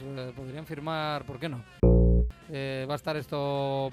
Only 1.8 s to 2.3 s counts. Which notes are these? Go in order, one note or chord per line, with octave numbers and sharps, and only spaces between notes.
A#1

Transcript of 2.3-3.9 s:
Eh, va a estar esto